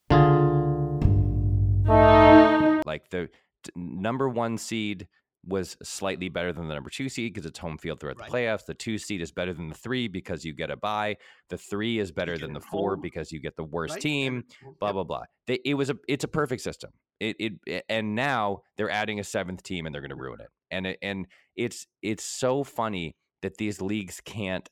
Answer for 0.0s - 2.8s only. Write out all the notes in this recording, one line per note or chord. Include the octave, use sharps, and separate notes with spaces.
C#2 D3 F4 G#4
A1 G2
A3 D#4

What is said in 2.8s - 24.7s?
Like the t- number one seed was slightly better than the number two seed because it's home field throughout Right. the playoffs. The two seed is better than the three because you get a bye. The three is better than the four home, because you get the worst Right? team blah blah blah. They, it was a it's a perfect system. It it and now they're adding a seventh team and they're going to ruin it. And it, and it's it's so funny that these leagues can't.